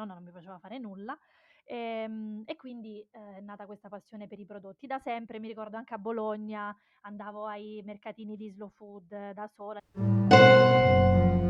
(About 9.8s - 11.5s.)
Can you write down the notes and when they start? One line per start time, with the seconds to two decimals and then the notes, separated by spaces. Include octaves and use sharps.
9.96 A2 G3
10.31 B2 C5 F#5
10.79 F#1
11.13 F3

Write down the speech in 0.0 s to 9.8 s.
nonna non mi faceva fare nulla. Ehm, e quindi, ehm, è nata questa passione per i prodotti. Da sempre, mi ricordo anche a Bologna, andavo ai mercatini di slow food da sola,